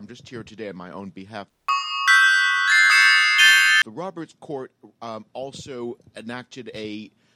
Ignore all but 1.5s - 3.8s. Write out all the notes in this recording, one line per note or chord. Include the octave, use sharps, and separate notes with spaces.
C#6 D#6
E6 F#6 G6 B6
G#6 A6 C7
D#6 G6 C7 C#7 E7
G6 A6 D#7 F7 G7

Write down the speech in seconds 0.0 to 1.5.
I'm just here today on my own behalf.